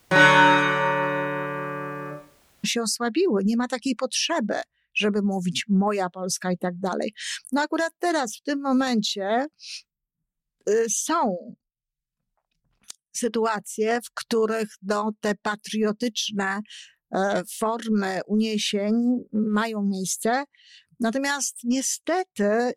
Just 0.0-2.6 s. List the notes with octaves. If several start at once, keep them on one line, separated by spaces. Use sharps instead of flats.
D3 F#3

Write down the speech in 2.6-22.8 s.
się osłabiły. Nie ma takiej potrzeby, żeby mówić moja Polska i tak dalej. No akurat teraz, w tym momencie, y, są sytuacje, w których no, te patriotyczne e, formy uniesień mają miejsce. Natomiast niestety